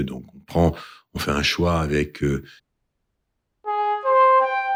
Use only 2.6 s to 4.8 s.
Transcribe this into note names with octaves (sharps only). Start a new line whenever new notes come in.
G#4
C5
G5